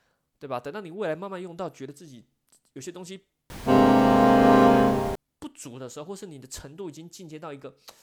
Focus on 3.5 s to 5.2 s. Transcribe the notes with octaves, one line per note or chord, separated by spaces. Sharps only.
G2 C3 G#3 A#3